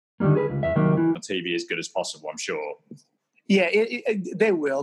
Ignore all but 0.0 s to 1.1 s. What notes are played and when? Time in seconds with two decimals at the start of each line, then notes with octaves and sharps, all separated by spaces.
0.20 D3 D#3 F#3 G3 A#3
0.35 G#4 B4
0.50 C#2
0.63 E2 E5
0.75 C2 D#3 F#3 A#3
0.97 E3